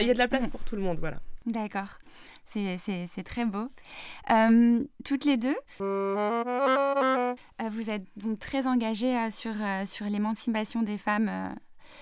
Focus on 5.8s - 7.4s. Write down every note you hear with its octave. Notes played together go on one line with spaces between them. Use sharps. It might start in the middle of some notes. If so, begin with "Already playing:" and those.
Already playing: G3
G#3
A#3
B3
C#4
C4
C#4
C#4
C4
B3